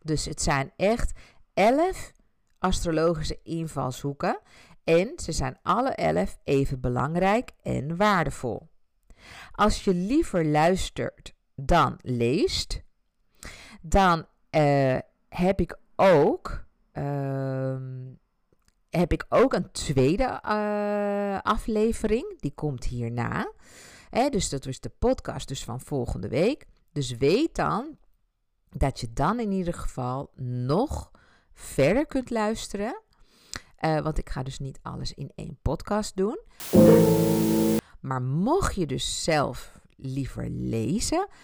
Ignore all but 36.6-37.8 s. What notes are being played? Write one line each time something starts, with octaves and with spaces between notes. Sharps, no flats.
A1 A2 F3 C5
A#4
A4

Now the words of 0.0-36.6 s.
Dus het zijn echt elf astrologische invalshoeken en ze zijn alle elf even belangrijk en waardevol. Als je liever luistert dan leest, dan uh, heb ik ook. Uh, heb ik ook een tweede aflevering. Die komt hierna. Dus dat was de podcast dus van volgende week. Dus weet dan dat je dan in ieder geval nog verder kunt luisteren. Uh, want ik ga dus niet alles in één podcast doen.